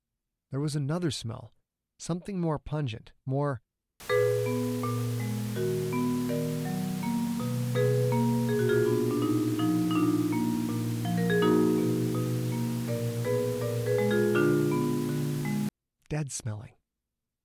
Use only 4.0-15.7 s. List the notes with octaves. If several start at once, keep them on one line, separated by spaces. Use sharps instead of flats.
A#2 G#4 B4
B3
A#2
G#3
D#3 F#4 A#4
B3
D#3 A#4 D5
F#3
A#3
B2
B2 G#4 B4
A#3
A#2 G#4
F#4
F4 G#4
B3 D4 F4
D4
A#2 D#4
F3 D#4
D#4
A#2 D4 F4
A#3
A#2
F3
A#4
G#4
A#3 D#4 F#4
B2
B2
A#3
A#2 A#4 D5
B3 G#4 B4
A#2 A#4 D5
G#4 B4
G#3
F4 G#4
D3 D4 F4
B3
D3
G#3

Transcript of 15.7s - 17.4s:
dead smelling.